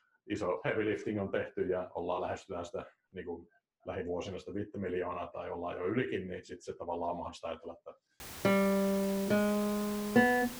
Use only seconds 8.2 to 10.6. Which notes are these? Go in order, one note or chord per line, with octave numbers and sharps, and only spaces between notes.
G3
G#3
B3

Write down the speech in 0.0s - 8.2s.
iso heavy lifting on tehty ja ollaan lähestytään sitä niin kuin lähivuosina sitä 5 miljoonaa tai ollaan jo ylikin, niin sitten se tavallaan on mahdollista ajatella, että